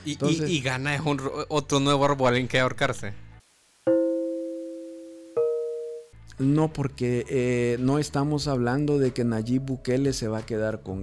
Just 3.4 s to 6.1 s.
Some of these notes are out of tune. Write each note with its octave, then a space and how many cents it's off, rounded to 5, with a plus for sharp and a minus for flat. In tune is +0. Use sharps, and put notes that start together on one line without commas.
E4 +0 C5 +0
A#4 +15 D#5 +0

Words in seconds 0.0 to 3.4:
Y, y, gana es un, otro nuevo árbol en que ahorcarse.